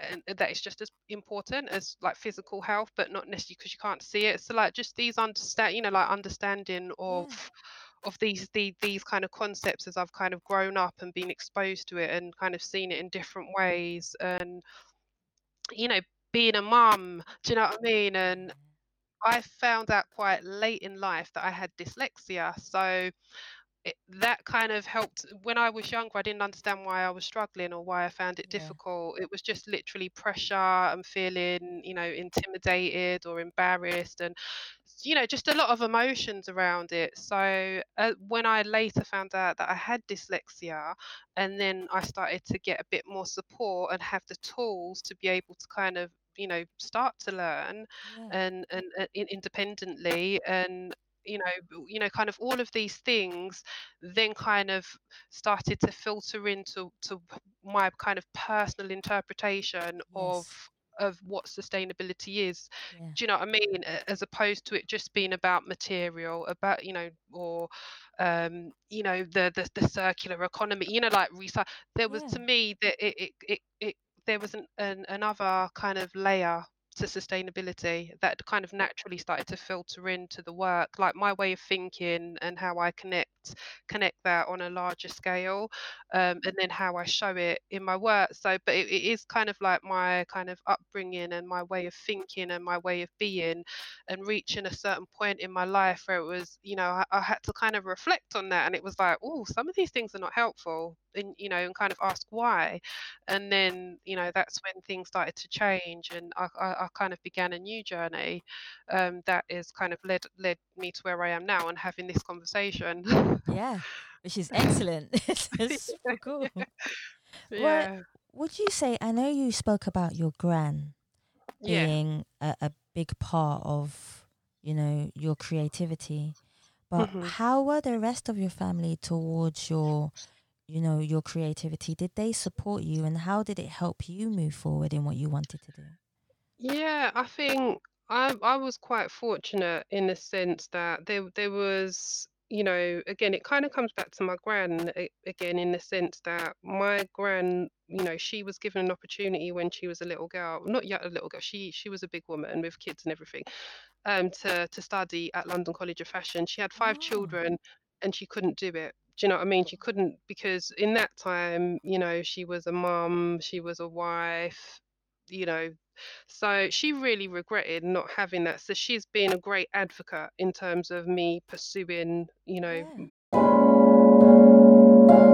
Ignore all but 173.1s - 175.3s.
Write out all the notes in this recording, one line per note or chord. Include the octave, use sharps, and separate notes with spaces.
A#2 G#3 C#4 B4
A#2 G#3 C#4
A#2 G#3 C#4 F5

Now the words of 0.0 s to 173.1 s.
and that is just as important as like physical health but not necessarily because you can't see it so like just these understand you know like understanding of yeah. of these, these these kind of concepts as I've kind of grown up and been exposed to it and kind of seen it in different ways and you know being a mum do you know what I mean and I found out quite late in life that I had dyslexia so it, that kind of helped when I was younger. I didn't understand why I was struggling or why I found it yeah. difficult. It was just literally pressure and feeling, you know, intimidated or embarrassed, and you know, just a lot of emotions around it. So uh, when I later found out that I had dyslexia, and then I started to get a bit more support and have the tools to be able to kind of you know start to learn yeah. and, and, and independently and you know you know kind of all of these things then kind of started to filter into to my kind of personal interpretation yes. of of what sustainability is yeah. do you know what i mean as opposed to it just being about material about you know or um you know the the, the circular economy you know like recycle there was yeah. to me that it it, it, it there was an, an another kind of layer to sustainability that kind of naturally started to filter into the work like my way of thinking and how i connect connect that on a larger scale um, and then how i show it in my work. So but it, it is kind of like my kind of upbringing and my way of thinking and my way of being and reaching a certain point in my life where it was you know I, I had to kind of reflect on that and it was like oh some of these things are not helpful and you know and kind of ask why. And then you know that's when things started to change and i, I, I kind of began a new journey um, that is kind of led led me to where i am now and having this conversation. Yeah which is excellent. It's so cool. Yeah. what would you say i know you spoke about your gran being yeah. a, a big part of you know your creativity but mm-hmm. how were the rest of your family towards your you know your creativity did they support you and how did it help you move forward in what you wanted to do? Yeah i think i i was quite fortunate in the sense that there there was you know again it kind of comes back to my gran again in the sense that my gran you know she was given an opportunity when she was a little girl not yet a little girl she she was a big woman with kids and everything um to to study at london college of fashion. She had five oh. children and she couldn't do it do you know what I mean? She couldn't because in that time, you know, she was a mum, she was a wife, you know, so she really regretted not having that. So she's been a great advocate in terms of me pursuing, you know, yeah.